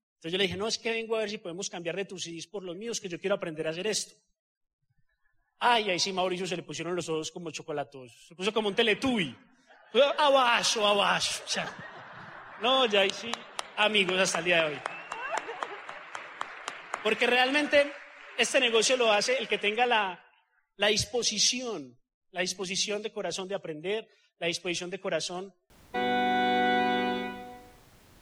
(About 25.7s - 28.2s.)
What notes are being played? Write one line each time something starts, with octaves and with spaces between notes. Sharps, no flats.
G2 B2 B4 F#5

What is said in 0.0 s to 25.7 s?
Entonces yo le dije, no, es que vengo a ver si podemos cambiar de tus CDs por los míos, que yo quiero aprender a hacer esto. Ay, ahí sí Mauricio se le pusieron los ojos como chocolatos. Se puso como un teletubi. Abajo, abajo. No, ya ahí sí, amigos, hasta el día de hoy. Porque realmente este negocio lo hace el que tenga la, la disposición, la disposición de corazón de aprender, la disposición de corazón